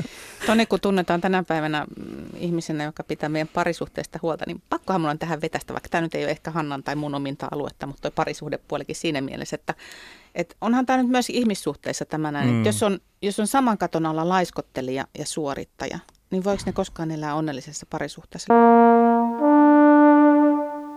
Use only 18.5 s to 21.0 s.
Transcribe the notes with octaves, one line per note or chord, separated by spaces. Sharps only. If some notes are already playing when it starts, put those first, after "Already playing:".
Already playing: A#3
D4